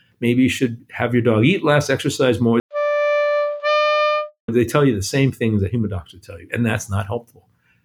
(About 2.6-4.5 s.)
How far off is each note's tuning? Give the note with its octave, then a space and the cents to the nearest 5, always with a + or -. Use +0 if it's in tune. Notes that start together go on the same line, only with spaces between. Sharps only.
D5 +0
D5 +40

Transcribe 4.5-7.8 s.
They tell you the same things that human docs would tell you, and that's not helpful.